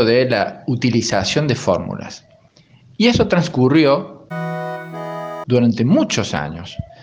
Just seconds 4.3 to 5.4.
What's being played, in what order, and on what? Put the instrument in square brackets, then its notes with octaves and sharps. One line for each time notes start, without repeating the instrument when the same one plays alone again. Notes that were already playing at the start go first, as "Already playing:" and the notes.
Already playing: [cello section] E3 [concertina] F#4 B4 D#5 F#5
[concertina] B3 E4 G#4 D#5